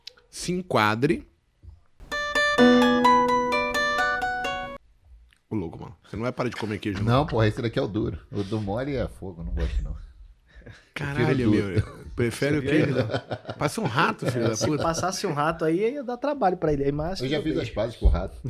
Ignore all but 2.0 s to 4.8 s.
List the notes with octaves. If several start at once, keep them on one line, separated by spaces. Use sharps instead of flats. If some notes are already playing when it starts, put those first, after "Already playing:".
D5
D5
B3 D5
G#5
B5
B5
D5
D5
F#5
F#5
C#5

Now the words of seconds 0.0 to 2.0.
se enquadre